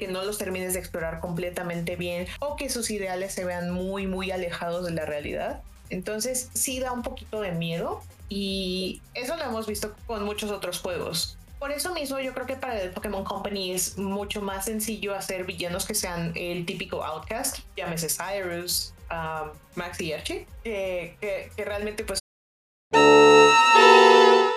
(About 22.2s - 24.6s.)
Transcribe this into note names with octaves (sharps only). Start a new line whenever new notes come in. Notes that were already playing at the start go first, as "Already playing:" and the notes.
D2 D4 A4 A#5 E6
A#3 F#4 G4 A4 B4